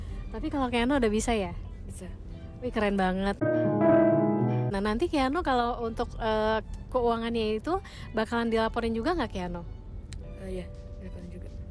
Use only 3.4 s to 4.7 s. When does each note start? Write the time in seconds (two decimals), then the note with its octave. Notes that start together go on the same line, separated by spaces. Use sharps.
3.41 A#2 D#4
3.65 G#3
3.81 E4
3.88 A#2 D#4
4.12 G#3
4.36 B2